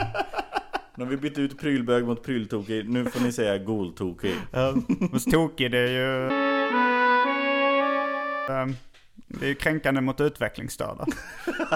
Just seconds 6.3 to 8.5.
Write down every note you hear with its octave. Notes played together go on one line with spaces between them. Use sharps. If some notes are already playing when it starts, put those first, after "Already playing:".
Already playing: C#4 A4
B3 B4
C#4 C#5
D5